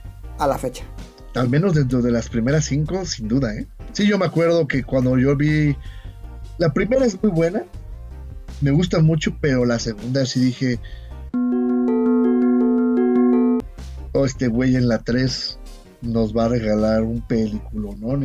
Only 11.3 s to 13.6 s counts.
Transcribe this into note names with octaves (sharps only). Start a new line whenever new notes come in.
B3
F#4
B3
A4
B3
F#4
B3
A4
B3
F#4
B3
A4